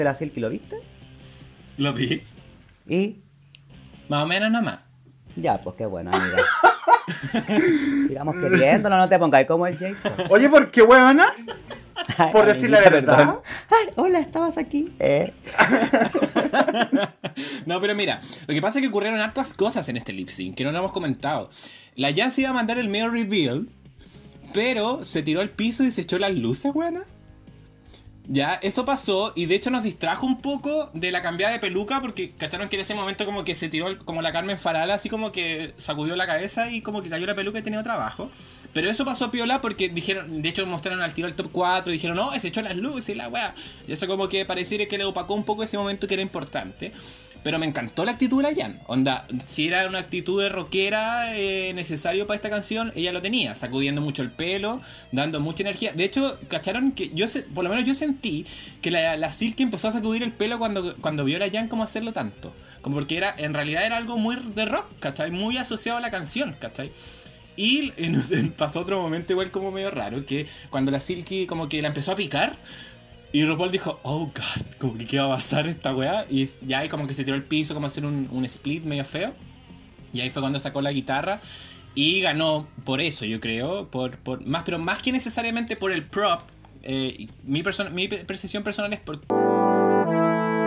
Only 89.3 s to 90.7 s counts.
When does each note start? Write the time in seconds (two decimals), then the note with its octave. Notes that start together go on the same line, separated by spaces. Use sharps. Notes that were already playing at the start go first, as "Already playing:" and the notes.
Already playing: A2 G3 B3 D4
90.03 E3 A3 E4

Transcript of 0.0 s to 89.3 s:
la Silky, ¿lo viste? Lo vi. ¿Y? Más o menos nada más. Ya, pues qué bueno, amiga. Sigamos queriéndolo, no te pongáis como el Jacob. Oye, ¿por qué huevona? Por decir la verdad. Ay, hola, estabas aquí. Eh. no, pero mira, lo que pasa es que ocurrieron hartas cosas en este lip sync que no lo hemos comentado. La Jan se iba a mandar el mail reveal, pero se tiró al piso y se echó las luces, buena. Ya, eso pasó y de hecho nos distrajo un poco de la cambiada de peluca porque cacharon que en ese momento como que se tiró como la Carmen Farala, así como que sacudió la cabeza y como que cayó la peluca y tenía trabajo. Pero eso pasó piola porque dijeron, de hecho mostraron al tiro el top 4 y dijeron, no, se echó las luces y la weá. Y eso como que pareciera que le opacó un poco ese momento que era importante. Pero me encantó la actitud de la Jan. Onda, si era una actitud de rockera eh, necesario para esta canción, ella lo tenía, sacudiendo mucho el pelo, dando mucha energía. De hecho, cacharon que yo, sé, por lo menos yo sentí que la, la empezó a sacudir el pelo cuando, cuando vio a la Jan como hacerlo tanto. Como porque era, en realidad era algo muy de rock, ¿cachai? Muy asociado a la canción, ¿cachai? Y pasó otro momento igual como medio raro, que cuando la Silky como que la empezó a picar, y RuPaul dijo, oh god, como que qué va a pasar esta weá. Y ya ahí como que se tiró al piso, como hacer un, un split medio feo. Y ahí fue cuando sacó la guitarra. Y ganó por eso, yo creo. Por, por, más, pero más que necesariamente por el prop. Eh, mi, mi percepción personal es por